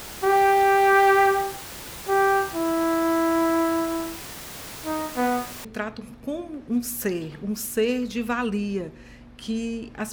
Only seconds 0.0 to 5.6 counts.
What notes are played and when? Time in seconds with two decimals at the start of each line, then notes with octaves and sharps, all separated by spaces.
0.24 G4
2.08 G4
2.55 E4
4.85 D#4
5.16 B3